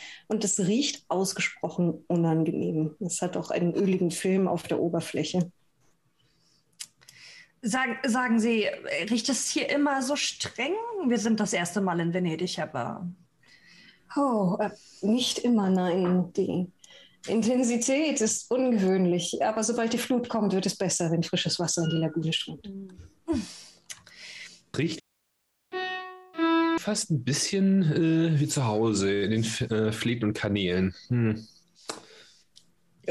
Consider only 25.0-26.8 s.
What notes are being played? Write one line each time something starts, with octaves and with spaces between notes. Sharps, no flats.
F#4
E4